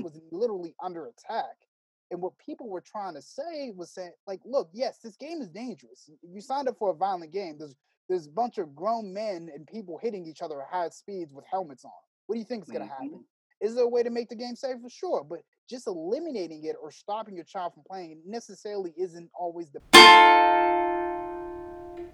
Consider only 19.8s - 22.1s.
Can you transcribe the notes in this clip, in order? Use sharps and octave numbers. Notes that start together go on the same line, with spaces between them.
D#4 F4 A4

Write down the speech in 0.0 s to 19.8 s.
was literally under attack. And what people were trying to say was saying, like, look, yes, this game is dangerous. You signed up for a violent game. There's there's a bunch of grown men and people hitting each other at high speeds with helmets on. What do you think is going to Mhm. happen? Is there a way to make the game safer? Sure, but just eliminating it or stopping your child from playing necessarily isn't always the